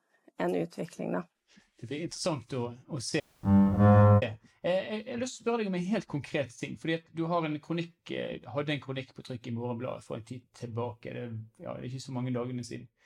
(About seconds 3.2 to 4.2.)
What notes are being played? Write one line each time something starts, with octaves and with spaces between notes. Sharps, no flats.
G2
G#2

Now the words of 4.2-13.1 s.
Jeg, jeg, jeg, har lyst til å spørre deg om en helt konkret ting. fordi Du har en kronikk, eh, hadde en kronikk på trykk i Morgenbladet for en tid tilbake. Det, ja, det er ikke så mange dagene siden.